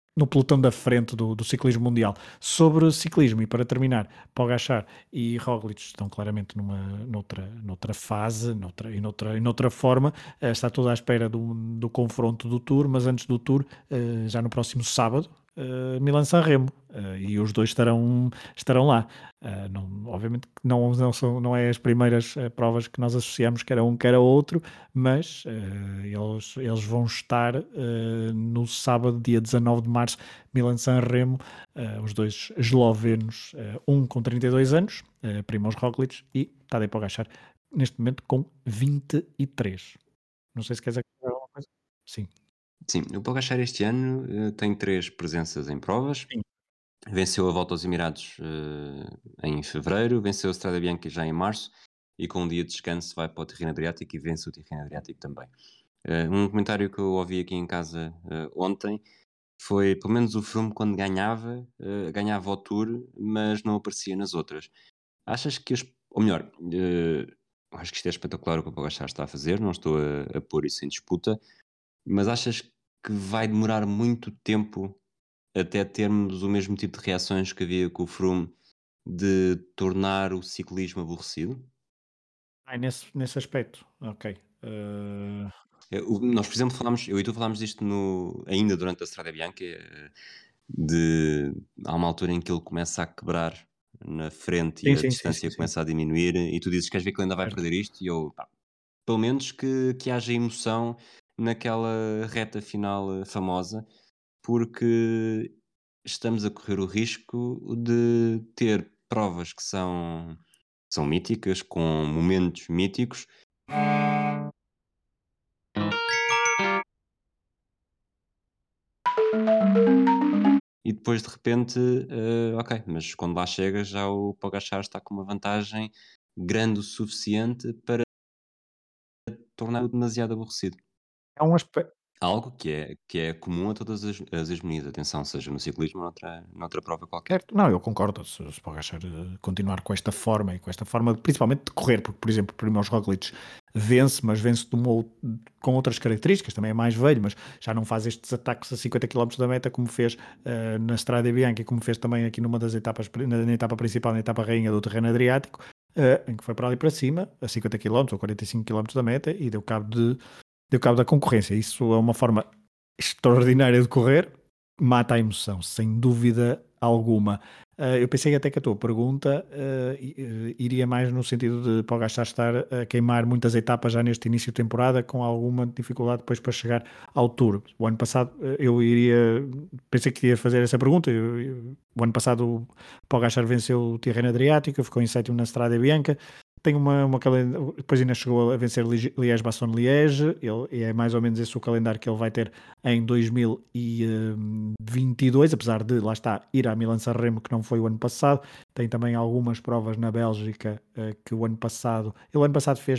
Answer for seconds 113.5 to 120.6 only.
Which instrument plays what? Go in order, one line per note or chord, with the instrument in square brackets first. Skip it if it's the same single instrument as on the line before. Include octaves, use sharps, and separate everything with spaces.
[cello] D3 G#3 [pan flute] F#5
[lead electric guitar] G#2 E3
A#4
[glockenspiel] G#6 B6 C#7
A#5 D6 D7
C#7
[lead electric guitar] G3 F4
[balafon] B5
A4
A3
E5
G3
A#4
C4
A#5
D4
G#3
C#4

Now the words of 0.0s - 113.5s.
no pelotão da frente do, do, ciclismo mundial. Sobre ciclismo, e para terminar, Pogachar e Roglic estão claramente numa, noutra, noutra fase noutra, e, noutra, noutra forma. Uh, está tudo à espera do, do confronto do Tour, mas antes do Tour, uh, já no próximo sábado, uh, Milan Sanremo uh, e os dois estarão, estarão lá. Uh, não, obviamente que não, não, são, não é as primeiras uh, provas que nós associamos que era um que era outro, mas eles, eles vão estar no sábado, dia 19 de março, Milan Sanremo, os dois eslovenos, um com 32 anos, uh, Primoz Roglic e Tadej Pogacar, neste momento com 23. Não sei se queres acrescentar alguma coisa. Sim. Sim, o Pogacar este ano uh, tem três presenças em provas. Sim. Venceu a Volta aos Emirados uh, em fevereiro, venceu a Strada Bianca já em março e com um dia de descanso vai para o Terreno Adriático e vence o Terreno Adriático também. Uh, um comentário que eu ouvi aqui em casa ontem foi, pelo menos o Froome quando ganhava, ganhava o Tour, mas não aparecia nas outras. Achas que as ou melhor, acho que isto é espetacular o que o Pogachar está a fazer, não estou a, a pôr isso em disputa, mas achas que vai demorar muito tempo até termos o mesmo tipo de reações que havia com o Froome de tornar o ciclismo aborrecido? Ah, nesse, nesse aspecto, ok. Uh... nós, por exemplo, falámos, eu e tu falámos disto no, ainda durante a Strada Bianca, eh, de, há uma altura em que ele começa a quebrar na frente sim, e a sim, distância sim, começa a diminuir e tu dizes que queres ver que ele ainda vai perder isto e eu, pá, pelo menos que, que haja emoção naquela reta final eh, famosa porque estamos a correr o risco de ter provas que são, são míticas, com momentos míticos,